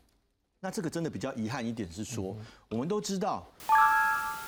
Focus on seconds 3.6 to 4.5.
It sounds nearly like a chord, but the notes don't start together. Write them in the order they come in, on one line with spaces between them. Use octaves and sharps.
A5 D6 G#6 E6 F6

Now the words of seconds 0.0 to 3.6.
那这个真的比较遗憾一点是说，我们都知道，